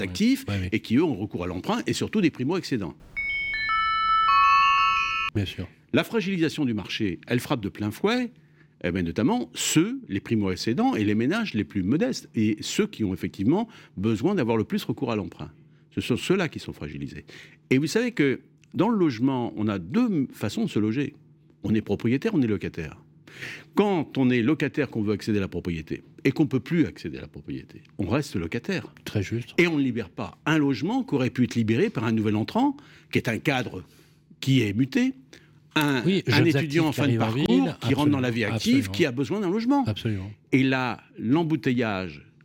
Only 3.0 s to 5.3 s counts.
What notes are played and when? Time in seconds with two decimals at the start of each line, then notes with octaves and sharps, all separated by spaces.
3.17 C#7
3.29 G7
3.54 A6
3.69 E6
3.86 E6
4.09 E6
4.28 C#6
4.44 E7
4.63 F7
4.78 E6
4.97 D#7
5.11 D#7